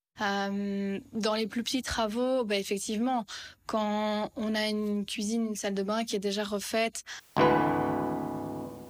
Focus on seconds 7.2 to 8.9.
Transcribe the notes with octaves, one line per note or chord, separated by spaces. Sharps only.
G#1 D2 E3 B4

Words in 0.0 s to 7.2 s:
Euh, dans les plus petits travaux, bah, effectivement, quand on a une cuisine, une salle de bain qui est déjà refaite,